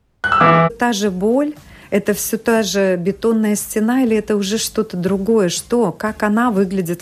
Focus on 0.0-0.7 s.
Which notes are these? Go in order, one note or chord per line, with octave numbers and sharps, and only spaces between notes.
F#6
E6
E3 D6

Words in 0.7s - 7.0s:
та же боль, это все та же бетонная стена или это уже что-то другое? Что? Как она выглядит